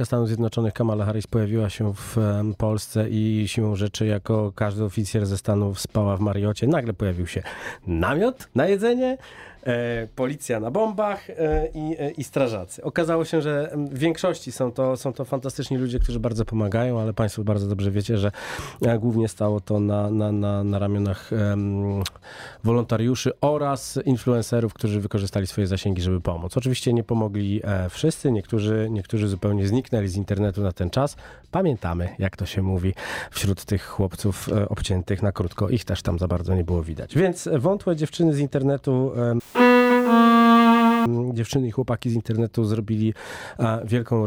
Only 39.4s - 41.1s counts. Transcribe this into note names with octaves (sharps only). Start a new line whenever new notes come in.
B3
A#3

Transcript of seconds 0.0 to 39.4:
Stanów Zjednoczonych Kamala Harris pojawiła się w Polsce i siłą rzeczy jako każdy oficjer ze Stanów spała w Mariocie, nagle pojawił się namiot na jedzenie, e, policja na bombach e, i, e, i strażacy. Okazało się, że w większości są to, są to fantastyczni ludzie, którzy bardzo pomagają, ale Państwo bardzo dobrze wiecie, że e, głównie stało to na, na, na, na ramionach wolontariuszy oraz influencerów, którzy wykorzystali swoje zasięgi, żeby pomóc. Oczywiście nie pomogli e, wszyscy, niektórzy, niektórzy zupełnie zniknęli z internetu na ten czas. Pamiętamy, jak to się mówi wśród tych chłopców e, obciętych na krótko. Ich też tam za bardzo nie było widać. Więc wątłe dziewczyny z internetu,